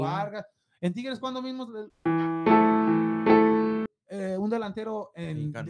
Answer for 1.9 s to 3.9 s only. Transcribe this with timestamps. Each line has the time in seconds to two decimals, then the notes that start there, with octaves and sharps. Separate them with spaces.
2.05 E3
2.46 A3 E4 A4
2.87 E3
3.26 A3 E4 A4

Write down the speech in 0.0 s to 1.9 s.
Vargas. En Tigres, cuando vimos